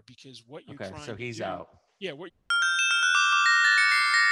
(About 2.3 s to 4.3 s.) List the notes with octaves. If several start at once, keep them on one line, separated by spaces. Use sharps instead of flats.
F6
G6
E7
F6
F#6
D6
D6
A#6
A6
C#7
C7
A#6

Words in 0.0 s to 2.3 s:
because what you're okay, trying so he's do, out. Yeah, what